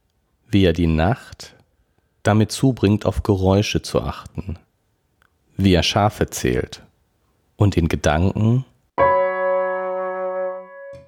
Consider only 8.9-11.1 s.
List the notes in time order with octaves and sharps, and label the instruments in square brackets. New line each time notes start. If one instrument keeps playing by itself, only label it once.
[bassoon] F#3 [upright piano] C#5 B5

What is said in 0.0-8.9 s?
wie er die Nacht damit zubringt, auf Geräusche zu achten, wie er Schafe zählt und in Gedanken